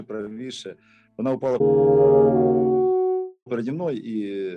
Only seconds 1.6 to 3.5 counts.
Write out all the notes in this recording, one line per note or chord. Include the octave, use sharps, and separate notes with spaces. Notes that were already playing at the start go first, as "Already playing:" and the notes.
Already playing: D#2 C#3 A#3 G#4
F#4